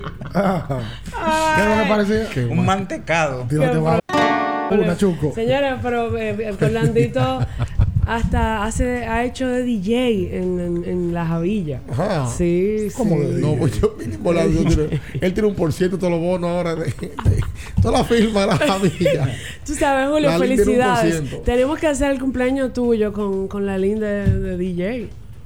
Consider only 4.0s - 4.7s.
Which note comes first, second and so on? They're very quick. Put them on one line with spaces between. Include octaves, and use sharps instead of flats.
F#4 D4 A#3 A3